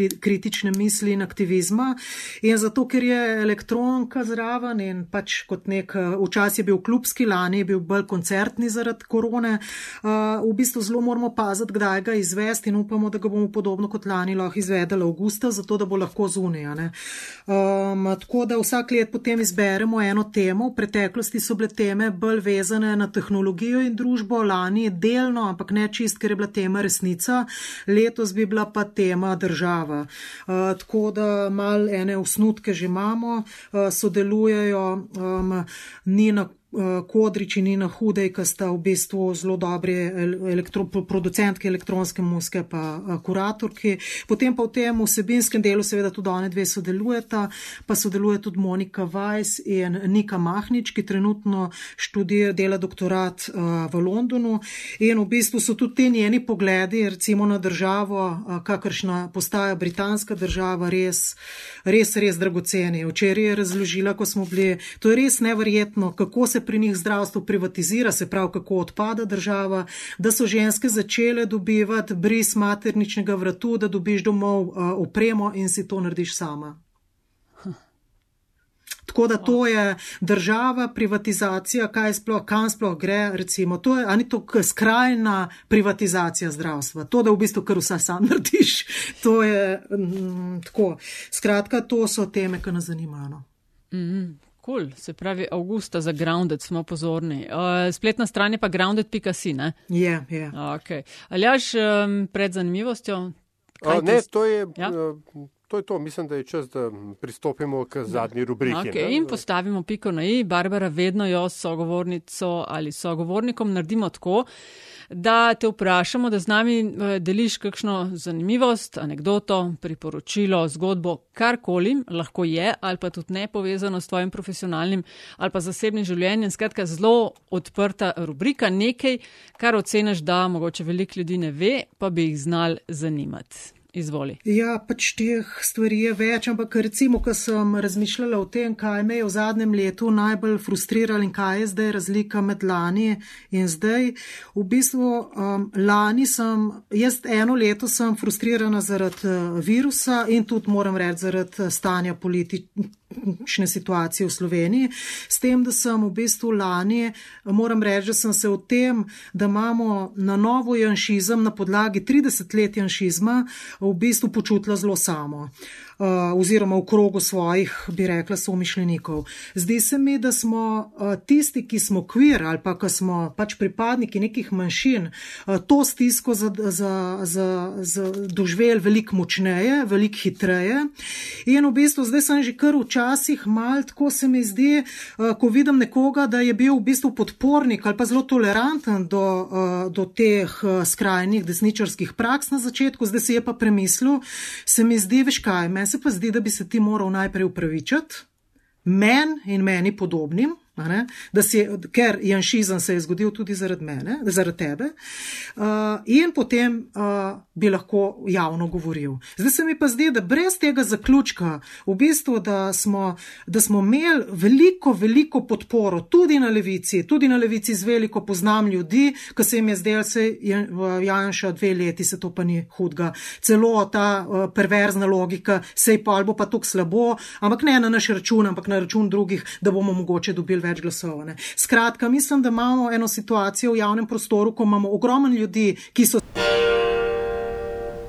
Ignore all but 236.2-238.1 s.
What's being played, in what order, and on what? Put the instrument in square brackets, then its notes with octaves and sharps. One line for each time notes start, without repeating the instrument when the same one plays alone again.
[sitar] A#2 G3 A#3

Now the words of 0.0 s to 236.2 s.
kritične misli in aktivizma. In zato, ker je elektronka zraven in pač kot nek, včasih je bil klubski, lani je bil bolj koncertni zaradi korone, v bistvu zelo moramo paziti, kdaj ga izvesti in upamo, da ga bomo podobno kot lani lahko izvedeli avgusta, zato da bo lahko zunija. Um, tako da vsak let potem izberemo eno temo. V preteklosti so bile teme bolj vezane na tehnologijo tehnologijo in družbo, lani delno, ampak ne čist, ker je bila tema resnica, letos bi bila pa tema država. Uh, tako da mal ene osnutke že imamo, uh, sodelujejo um, ni na Eh, Kodrič in Nina Hudej, ki sta v bistvu zelo dobri elektro, producentki elektronske muske, pa kuratorki. Potem pa v tem vsebinskem delu seveda tudi one dve sodelujeta, pa sodeluje tudi Monika Weiss in Nika Mahnič, ki trenutno študira, dela doktorat v Londonu. In v bistvu so tudi ti njeni pogledi, recimo na državo, kakršna postaja britanska država, res, res, res dragoceni. Včeraj je razložila, ko smo bili, to je res neverjetno, kako se pri njih zdravstvo privatizira, se pravi, kako odpada država, da so ženske začele dobivati bris materničnega vratu, da dobiš domov uh, opremo in si to narediš sama. Tako da to je država, privatizacija, kaj sploh, kam sploh gre, recimo, to je, ani to skrajna privatizacija zdravstva, to, da v bistvu kar vse sam narediš, to je mm, tako. Skratka, to so teme, ki nas zanimajo. No. Mm -hmm. Cool. Se pravi, avgusta za Grounded smo pozorni. Uh, spletna stran je pa grounded.si, ne? Je, yeah, je. Yeah. Okay. Aljaš, um, pred zanimivostjo? Uh, ne, to je, ja? To je to. Mislim, da je čas, da pristopimo k zadnji rubriki. Okay. In postavimo piko na i. Barbara, vedno jo sogovornico ali sogovornikom naredimo tako da te vprašamo, da z nami eh, deliš kakšno zanimivost, anegdoto, priporočilo, zgodbo, karkoli lahko je ali pa tudi ne povezano s tvojim profesionalnim ali pa zasebnim življenjem. Skratka, zelo odprta rubrika, nekaj, kar oceniš, da mogoče veliko ljudi ne ve, pa bi jih znal zanimati. Izvoli. Ja, pač teh stvari je več, ampak recimo, ko sem razmišljala o tem, kaj me je v zadnjem letu najbolj frustriralo in kaj je zdaj razlika med lani in zdaj, v bistvu um, lani sem, jaz eno leto sem frustrirana zaradi uh, virusa in tudi moram reči zaradi stanja politike politične situacije v Sloveniji. S tem, da sem v bistvu lani, moram reči, da sem se o tem, da imamo na novo janšizem na podlagi 30 let janšizma, v bistvu počutila zelo samo. Uh, oziroma v krogu svojih, bi rekla, somišljenikov. Zdi se mi, da smo uh, tisti, ki smo kvir ali pa ki smo pač pripadniki nekih manjšin, uh, to stisko za, za, za, za doživeli veliko močneje, veliko hitreje. In v bistvu zdaj sem že kar včasih mal, tako se mi zdi, ko vidim nekoga, da je bil v bistvu podpornik ali pa zelo toleranten do, do teh skrajnih desničarskih praks na začetku, zdaj se je pa premislil, se mi zdi, veš kaj, meni se pa zdi, da bi se ti moral najprej upravičiti, meni in meni podobnim, Si, ker janšizem se je zgodil tudi zaradi mene, zaradi tebe, uh, in potem uh, bi lahko javno govoril. Zdaj se mi pa zdi, da brez tega zaključka, v bistvu, da smo, da smo imeli veliko, veliko podporo tudi na levici, tudi na levici z veliko poznam ljudi, ki se jim je zdel, se je Janša dve leti, se to pa ni hudga. Celo ta uh, perverzna logika, sej pa ali bo pa tako slabo, ampak ne na naš račun, ampak na račun drugih, da bomo mogoče dobili več glasov. Ne. Skratka, mislim, da imamo eno situacijo v javnem prostoru, ko imamo ogromno ljudi, ki so